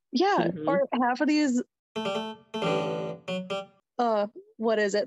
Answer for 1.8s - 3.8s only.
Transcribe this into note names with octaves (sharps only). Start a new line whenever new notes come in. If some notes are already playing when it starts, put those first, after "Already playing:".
A3
G3
A3
A3
A1 G2 D3 G3
F#3
G3